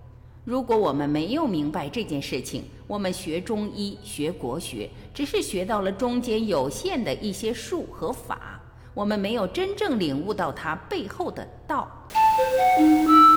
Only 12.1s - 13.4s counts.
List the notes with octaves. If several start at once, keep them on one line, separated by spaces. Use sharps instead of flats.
A5
C5
F#5
D#4
E6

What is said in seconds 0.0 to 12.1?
如果我们没有明白这件事情，我们学中医、学国学，只是学到了中间有限的一些术和法，我们没有真正领悟到它背后的道，